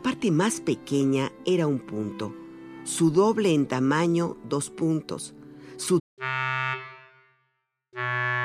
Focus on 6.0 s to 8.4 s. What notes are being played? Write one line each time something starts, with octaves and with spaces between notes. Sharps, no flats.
C3
B2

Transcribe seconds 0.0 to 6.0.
parte más pequeña era un punto, su doble en tamaño dos puntos, su